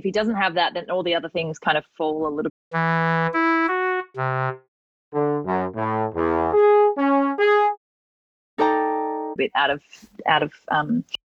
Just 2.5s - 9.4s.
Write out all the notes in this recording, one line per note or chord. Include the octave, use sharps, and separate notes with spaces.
E3
E4
F#4
C3
D3
F#2
A2
E2
G#4
C#4
G#4
D#4 A4 D5 G5 A#5